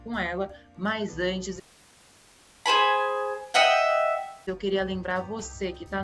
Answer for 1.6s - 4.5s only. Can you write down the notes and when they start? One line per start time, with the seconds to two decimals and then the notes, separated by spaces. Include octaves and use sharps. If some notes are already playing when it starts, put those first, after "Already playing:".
2.66 G#4 C5 G#5 B5
3.54 D#5 E5 F#5 G5